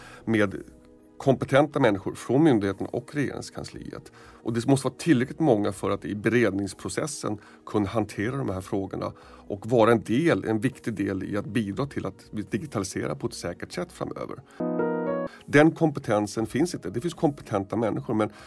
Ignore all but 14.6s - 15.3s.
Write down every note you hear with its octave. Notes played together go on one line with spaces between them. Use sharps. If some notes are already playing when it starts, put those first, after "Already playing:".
Already playing: F3 B3 D#4
A#4
C#5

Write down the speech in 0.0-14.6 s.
med kompetenta människor från myndigheten och regeringskansliet. Och det måste vara tillräckligt många för att i beredningsprocessen kunna hantera de här frågorna och vara en del, en viktig del i att bidra till att vi digitaliserar på ett säkert sätt framöver.